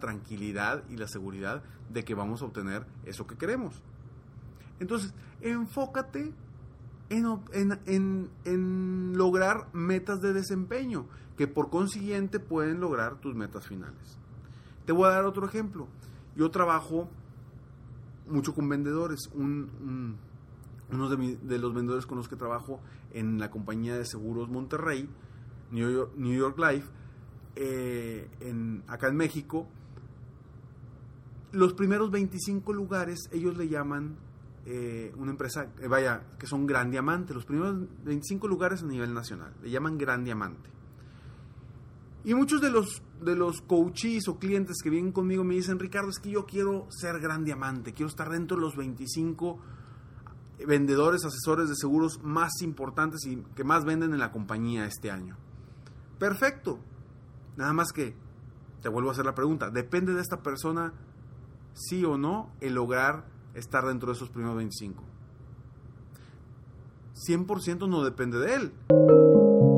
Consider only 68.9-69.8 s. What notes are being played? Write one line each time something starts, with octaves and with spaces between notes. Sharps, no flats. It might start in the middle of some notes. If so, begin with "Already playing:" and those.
Already playing: D#3 C5 C#5
C#4 A#4
G#3
C#3